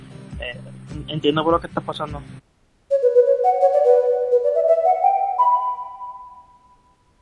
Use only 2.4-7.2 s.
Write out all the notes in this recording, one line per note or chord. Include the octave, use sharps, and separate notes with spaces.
C#5
B4
B4
C#5
F#5
C#5
D5
B4
B4
D5
E5
E5
F#5
G5
B5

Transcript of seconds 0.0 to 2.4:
eh, entiendo por lo que estás pasando.